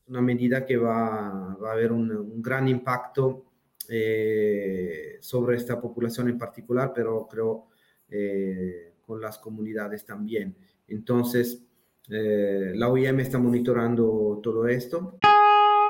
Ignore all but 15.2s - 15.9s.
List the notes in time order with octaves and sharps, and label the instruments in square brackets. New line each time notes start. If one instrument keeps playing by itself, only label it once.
[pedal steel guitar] G#4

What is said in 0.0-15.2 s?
Una medida que va, va a haber un, un gran impacto eh, sobre esta población en particular, pero creo eh, con las comunidades también. Entonces, eh, la OIM está monitorando todo esto.